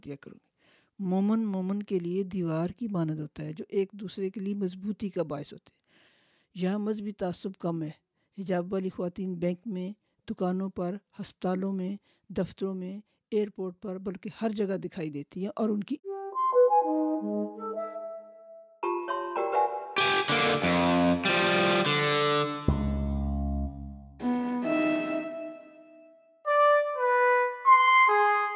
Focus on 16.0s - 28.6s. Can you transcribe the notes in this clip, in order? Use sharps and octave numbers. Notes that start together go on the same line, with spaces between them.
G4
C6
B4
G#5
D#4
G#3
A4
E5
F4 G4 A5 A#5
C#5 E5 C6
F#4 G4 A#4 D5 G5 A#5
G4 B4 D5 E5 F#5 G#5
G4 G#5
D3 A#3
F2
F3 G3
D3
C#2
B3
D#4 E5
D5
B4
C6
G#4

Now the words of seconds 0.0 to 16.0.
دیا کروں گی۔ مومن مومن کے لیے دیوار کی مانند ہوتا ہے، جو ایک دوسرے کے لیے مضبوطی کا باعث ہوتے ہیں۔ یہاں مذہبی تعصب کم ہے۔ حجاب والی خواتین بینک میں، دکانوں پر، ہسپتالوں میں، دفتروں میں، ایئرپورٹ پر، بلکہ ہر جگہ دکھائی دیتی ہیں اور ان کی